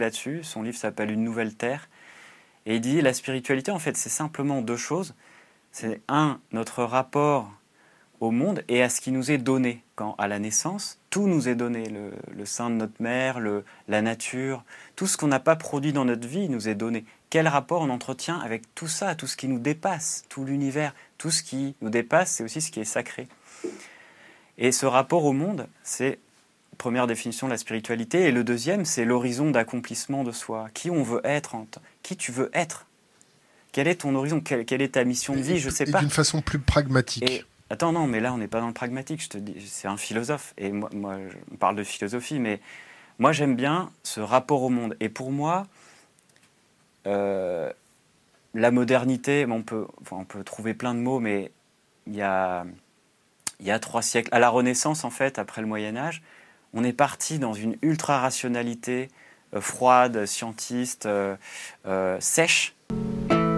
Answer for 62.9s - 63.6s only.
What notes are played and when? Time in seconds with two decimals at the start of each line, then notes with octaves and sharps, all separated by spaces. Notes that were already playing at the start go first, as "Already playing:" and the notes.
Already playing: C#3 F#3 A3
63.30 E3 A3 E4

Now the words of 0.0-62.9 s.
là-dessus. Son livre s'appelle Une nouvelle terre, et il dit la spiritualité, en fait, c'est simplement deux choses. C'est un, notre rapport au monde et à ce qui nous est donné. Quand à la naissance, tout nous est donné, le, sein de notre mère, le, la nature, tout ce qu'on n'a pas produit dans notre vie nous est donné. Quel rapport on entretient avec tout ça, tout ce qui nous dépasse, tout l'univers, tout ce qui nous dépasse, c'est aussi ce qui est sacré. Et ce rapport au monde, c'est première définition de la spiritualité, et le deuxième, c'est l'horizon d'accomplissement de soi. Qui on veut être, qui tu veux être? Quel est ton horizon? Quelle, est ta mission de vie? Je sais pas. D'une façon plus pragmatique. Attends, non, mais là, on n'est pas dans le pragmatique. Je te dis, c'est un philosophe. Et moi, moi, on parle de philosophie, mais moi, j'aime bien ce rapport au monde. Et pour moi, euh, la modernité, on peut, on peut trouver plein de mots, mais il y a, y a trois siècles, à la Renaissance, en fait, après le Moyen Âge, on est parti dans une ultra-rationalité euh, froide, scientiste, euh, sèche,